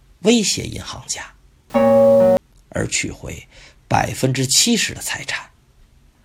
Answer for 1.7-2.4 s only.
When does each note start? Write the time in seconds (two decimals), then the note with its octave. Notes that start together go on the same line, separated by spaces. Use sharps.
1.74 A#2 C#5
2.20 F#3